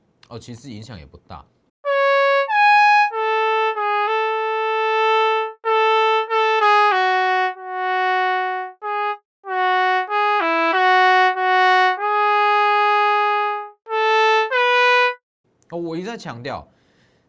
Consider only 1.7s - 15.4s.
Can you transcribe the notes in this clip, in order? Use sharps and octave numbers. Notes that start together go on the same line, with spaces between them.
C#5
G#5
A4
G#4
A4
A4
A4
G#4
F#4
F#4
G#4
F#4
G#4
E4
F#4
F#4
G#4
A4
B4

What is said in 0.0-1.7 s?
哦，其实影响也不大